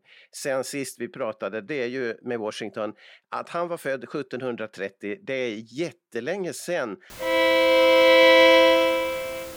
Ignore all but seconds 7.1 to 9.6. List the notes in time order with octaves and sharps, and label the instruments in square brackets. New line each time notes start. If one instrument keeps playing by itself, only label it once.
[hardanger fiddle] E4 C5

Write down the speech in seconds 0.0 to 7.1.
sen sist vi pratade det är ju med Washington att han var född 1730. Det är jättelänge sedan.